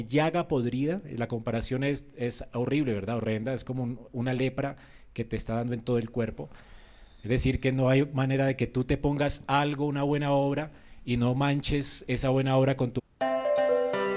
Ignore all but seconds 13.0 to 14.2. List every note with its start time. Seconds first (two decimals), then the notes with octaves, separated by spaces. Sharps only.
13.21 C4 E5
13.45 D5
13.58 C4
13.69 B4
13.93 G3